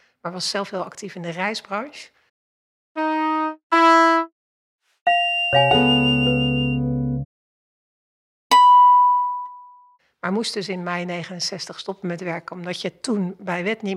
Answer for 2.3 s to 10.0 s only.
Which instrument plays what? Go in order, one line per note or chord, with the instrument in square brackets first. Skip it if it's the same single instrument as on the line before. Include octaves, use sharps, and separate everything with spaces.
[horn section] D#4
E4
[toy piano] F5 [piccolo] F7
[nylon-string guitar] C3 [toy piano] C#5 F5 G#5
[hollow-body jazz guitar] C#2 F#5 [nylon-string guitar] B3 G#4 A4
[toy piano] B4
[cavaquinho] B5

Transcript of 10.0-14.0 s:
Maar moest dus in mei 69 stoppen met werken, omdat je toen bij wet niet